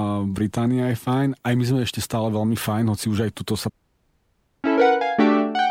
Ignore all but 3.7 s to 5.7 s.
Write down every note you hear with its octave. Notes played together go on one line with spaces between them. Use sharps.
C#4 E4 A4
A#4 B4 F#5
F5 G#5
A3 D4 F#4 G4 D5 E5
F#5 G5